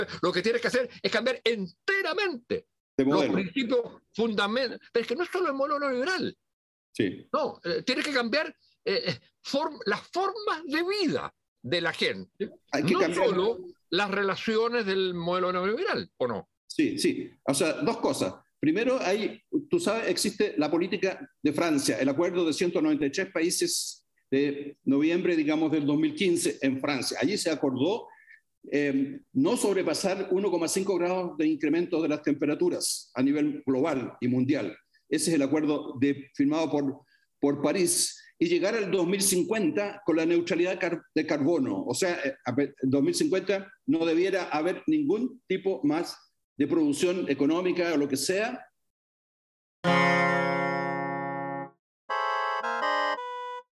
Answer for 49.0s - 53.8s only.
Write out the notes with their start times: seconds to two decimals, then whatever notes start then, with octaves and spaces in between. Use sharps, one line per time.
49.84 C#3 F3
52.10 G#4 A4 C5 C#5 E5 B5
52.63 A#3 C5 E5 G#5 F6
52.81 D4 G#4 C5 D#5 B5 C6
53.17 B4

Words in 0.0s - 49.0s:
lo que tienes que hacer es cambiar enteramente los principios fundamentales. Pero es que no es solo el modelo neoliberal. Sí. No, eh, tienes que cambiar eh, eh, las formas de vida de la gente. Hay que no cambiar... solo las relaciones del modelo neoliberal, ¿o no? Sí, sí. O sea, dos cosas. Primero, hay, tú sabes, existe la política de Francia, el acuerdo de 193 países de noviembre, digamos, del 2015 en Francia. Allí se acordó eh, no sobrepasar 1,5 grados de incremento de las temperaturas a nivel global y mundial. Ese es el acuerdo firmado por, por París. Y llegar al 2050 con la neutralidad de carbono. O sea, en 2050 no debiera haber ningún tipo más de producción económica o lo que sea